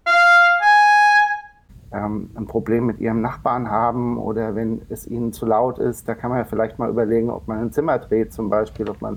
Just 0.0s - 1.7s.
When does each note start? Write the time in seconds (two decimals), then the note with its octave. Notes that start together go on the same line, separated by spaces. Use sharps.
0.07 F5
0.62 G#5